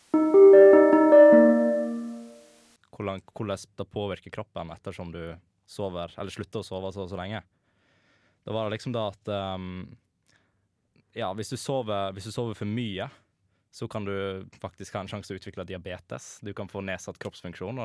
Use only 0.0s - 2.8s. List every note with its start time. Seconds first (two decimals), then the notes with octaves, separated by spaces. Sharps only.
0.14 D#4
0.34 G4
0.53 D5
0.73 D#4
0.93 D#4
1.12 D5
1.32 A#3